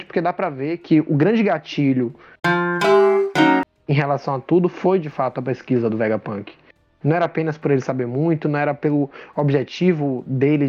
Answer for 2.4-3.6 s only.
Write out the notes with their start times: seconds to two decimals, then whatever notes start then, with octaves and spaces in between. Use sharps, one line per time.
2.44 F3
2.81 G#3 G4 E5
3.35 F#3 A#3 C#4 D#4